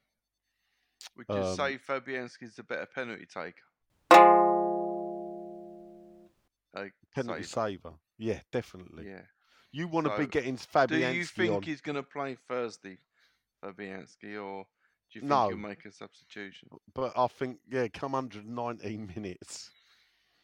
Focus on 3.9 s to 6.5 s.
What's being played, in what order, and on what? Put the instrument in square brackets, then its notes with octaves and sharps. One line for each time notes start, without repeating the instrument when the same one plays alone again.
[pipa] F3 G#3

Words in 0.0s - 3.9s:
Would you Um, say Fabianski's the better penalty taker?